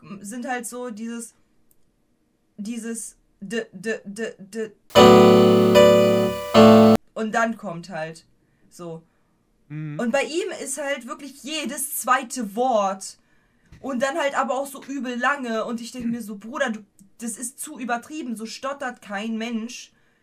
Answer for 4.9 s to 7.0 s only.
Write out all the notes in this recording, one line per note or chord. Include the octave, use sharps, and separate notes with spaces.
A2 F#3 B3 D4 B4 D5
B4 D5
A2 F3 A3 D4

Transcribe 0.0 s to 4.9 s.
sind halt so dieses, dieses, d, d, d, d,